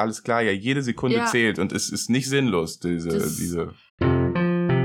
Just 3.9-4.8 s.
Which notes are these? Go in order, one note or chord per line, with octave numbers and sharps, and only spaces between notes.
F2 C3 F3
F3
C3